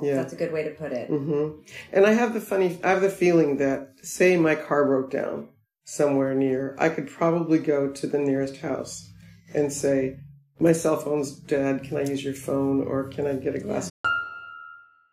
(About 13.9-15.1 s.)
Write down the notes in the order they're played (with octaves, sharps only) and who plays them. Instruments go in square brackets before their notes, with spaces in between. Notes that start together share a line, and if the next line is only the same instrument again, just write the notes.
[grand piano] E6 F6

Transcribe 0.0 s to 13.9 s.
Yeah. That's a good way to put it. hmm and i have the funny i have the feeling that say my car broke down somewhere near i could probably go to the nearest house and say my cell phone's dead can i use your phone or can i get a glass